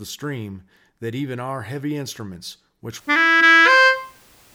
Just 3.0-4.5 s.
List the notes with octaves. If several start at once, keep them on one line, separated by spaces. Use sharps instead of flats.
D4
E4
E4
C5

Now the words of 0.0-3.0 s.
the stream that even our heavy instruments, which